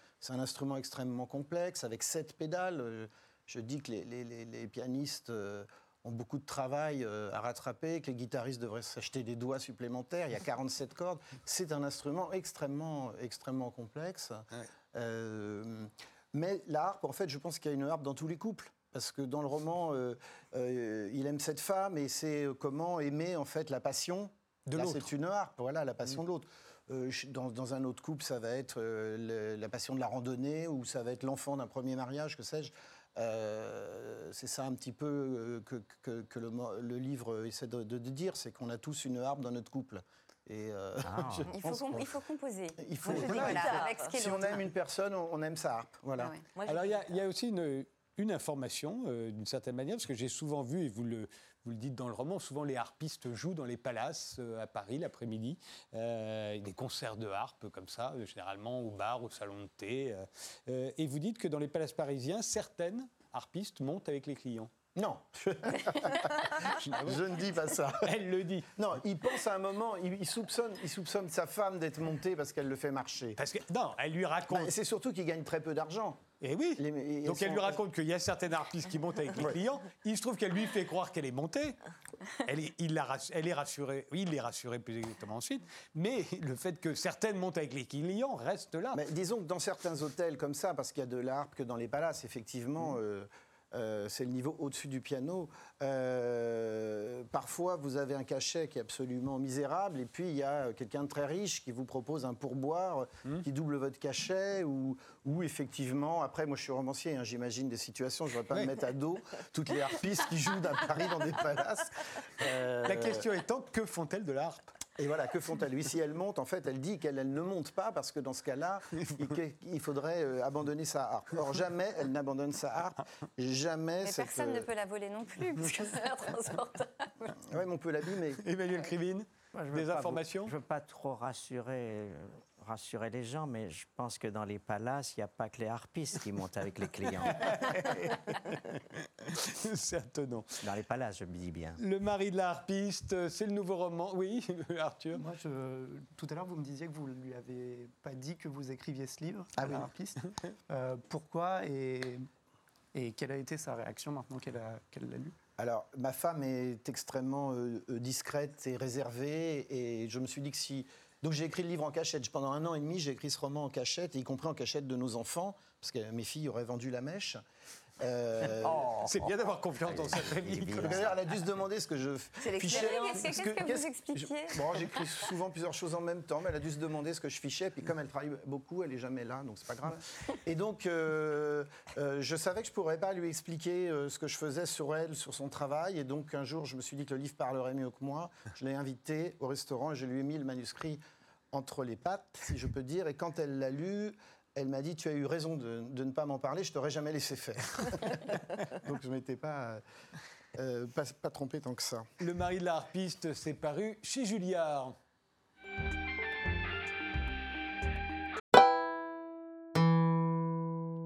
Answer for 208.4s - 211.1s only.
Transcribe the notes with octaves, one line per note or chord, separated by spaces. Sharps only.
E4 B4 G5
E3